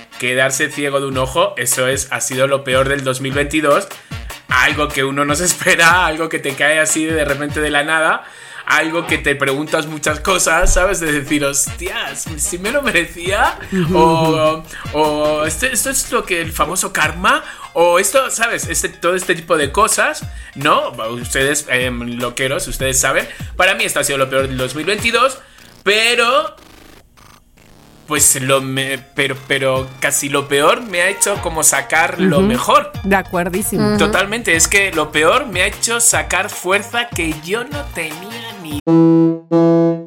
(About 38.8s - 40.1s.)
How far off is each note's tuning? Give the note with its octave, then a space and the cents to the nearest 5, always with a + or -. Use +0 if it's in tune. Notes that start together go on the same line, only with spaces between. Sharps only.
E3 -5
E3 +20